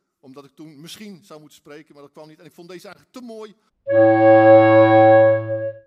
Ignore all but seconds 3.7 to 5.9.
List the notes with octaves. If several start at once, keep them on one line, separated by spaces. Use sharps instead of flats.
A2 C#5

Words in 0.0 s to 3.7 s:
Omdat ik toen misschien zou moeten spreken, maar dat kwam niet. En ik vond deze eigenlijk te mooi